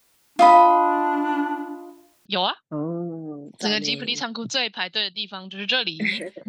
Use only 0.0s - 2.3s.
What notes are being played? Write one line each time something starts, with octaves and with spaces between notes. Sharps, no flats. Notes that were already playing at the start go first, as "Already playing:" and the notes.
D4 F4 D#5 B5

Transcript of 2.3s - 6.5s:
有啊，哦，整个吉普力仓库最排队的地方就是这里。